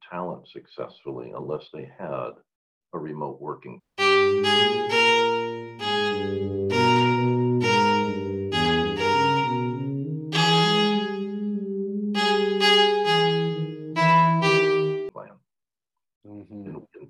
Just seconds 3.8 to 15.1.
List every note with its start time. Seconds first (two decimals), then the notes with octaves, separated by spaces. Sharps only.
3.98 G2 G4
4.29 G#2
4.44 G#4
4.59 A#2
4.89 A#2 A#4
5.80 G#2 G#4
6.11 G2
6.41 G2
6.70 B2 A#4
7.17 B2
7.61 G#2 A#4
8.07 G2
8.52 E2 G#4
8.82 G2
8.97 A#4
9.13 C#3
9.43 B2
9.73 C#3
10.03 D#3
10.33 E3 G#4
10.64 G#3
10.94 G3
11.24 G#3
11.54 G3
11.85 G#3
12.15 G3 G#4
12.61 G#4
13.05 E3 G#4
13.51 D#3
13.96 E3 E4
14.42 D#3 G4